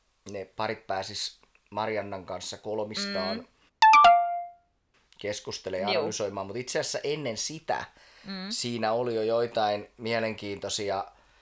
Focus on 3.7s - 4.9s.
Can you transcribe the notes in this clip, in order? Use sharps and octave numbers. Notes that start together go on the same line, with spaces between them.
A5
D6
F5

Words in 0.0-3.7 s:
ne parit pääsis Mariannan kanssa kolmistaan mm.